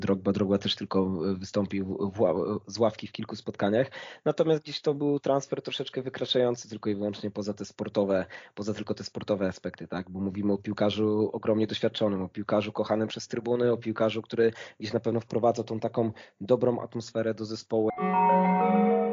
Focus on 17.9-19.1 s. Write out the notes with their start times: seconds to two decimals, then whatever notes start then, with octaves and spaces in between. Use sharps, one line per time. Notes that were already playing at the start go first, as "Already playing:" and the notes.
Already playing: F#5
17.98 F#3 G#4
18.13 A#5
18.29 F#3 C#5
18.45 F#5
18.60 G#3 A#4
18.75 A#4
18.91 E5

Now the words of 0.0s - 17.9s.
Drogba, Drogba też tylko wystąpił w, z ławki w kilku spotkaniach, natomiast gdzieś to był transfer troszeczkę wykraczający tylko i wyłącznie poza te sportowe, poza tylko te sportowe aspekty, tak, bo mówimy o piłkarzu ogromnie doświadczonym, o piłkarzu kochanym przez trybuny, o piłkarzu, który gdzieś na pewno wprowadza tą taką dobrą atmosferę do zespołu,